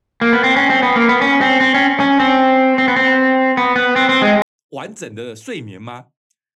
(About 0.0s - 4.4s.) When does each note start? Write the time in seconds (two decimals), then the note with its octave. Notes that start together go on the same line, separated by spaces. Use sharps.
0.21 A#3
0.33 B3
0.44 C4
0.56 C#4
0.70 C4
0.83 B3
0.96 A#3
1.09 B3
1.21 C#4
1.41 C4
1.60 C4
1.74 C#4
2.00 C#4
2.20 C4
2.78 C4
2.88 B3
2.96 C4
3.57 B3
3.76 B3
3.96 C4
4.09 C4
4.22 G#3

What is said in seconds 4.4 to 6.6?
完整的睡眠吗？